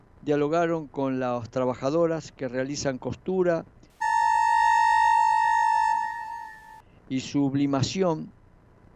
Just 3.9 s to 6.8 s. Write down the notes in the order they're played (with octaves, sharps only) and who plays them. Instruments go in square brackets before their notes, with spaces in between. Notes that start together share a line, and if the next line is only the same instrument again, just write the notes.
[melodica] A5 A#5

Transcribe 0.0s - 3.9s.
Dialogaron con las trabajadoras que realizan costura